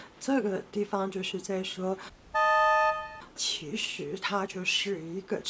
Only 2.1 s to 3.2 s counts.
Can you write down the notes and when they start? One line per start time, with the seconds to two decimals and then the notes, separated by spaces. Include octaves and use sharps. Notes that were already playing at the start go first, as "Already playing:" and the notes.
2.35 D#5 A5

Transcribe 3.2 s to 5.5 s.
其实他就是一个。